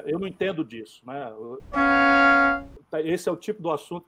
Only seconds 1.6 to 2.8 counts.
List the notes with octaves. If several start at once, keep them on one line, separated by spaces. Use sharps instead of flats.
B3 C#4 C#5 F5